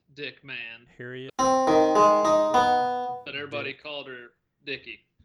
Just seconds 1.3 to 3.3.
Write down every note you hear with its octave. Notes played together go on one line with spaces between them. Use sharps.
C4
D#3
G#3
D#4
B3